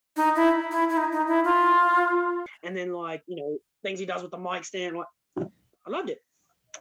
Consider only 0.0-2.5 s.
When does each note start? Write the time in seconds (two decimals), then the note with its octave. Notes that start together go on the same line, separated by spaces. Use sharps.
0.16 D#4
0.36 E4
0.71 E4
0.90 E4
0.97 D#4
1.12 D#4
1.27 E4
1.45 F4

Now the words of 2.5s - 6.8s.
and then like, you know, things he does with the mic stand. Like, I loved it.